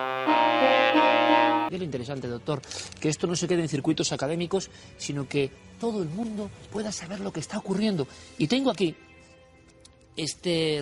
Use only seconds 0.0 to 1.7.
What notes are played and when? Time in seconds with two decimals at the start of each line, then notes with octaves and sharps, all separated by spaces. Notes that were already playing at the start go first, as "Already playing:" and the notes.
Already playing: C3
0.27 A#2 D#4
0.61 C4
0.94 A#2 D#4
1.28 D#4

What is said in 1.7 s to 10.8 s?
que lo interesante, doctor, que esto no se quede en circuitos académicos, sino que todo el mundo pueda saber lo que está ocurriendo. Y tengo aquí este